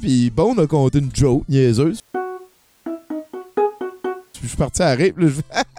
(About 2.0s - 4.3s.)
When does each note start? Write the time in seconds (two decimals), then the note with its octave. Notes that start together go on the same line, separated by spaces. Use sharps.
2.14 F#4
2.86 E4
3.10 D#4
3.33 F#4
3.57 G#4
3.81 F#4
4.04 F#4